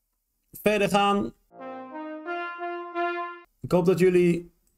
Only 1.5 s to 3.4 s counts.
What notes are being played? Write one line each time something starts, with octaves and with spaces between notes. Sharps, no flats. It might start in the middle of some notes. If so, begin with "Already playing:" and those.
Already playing: A#1 A#2 F3
C4
D#4
F4
F4
F4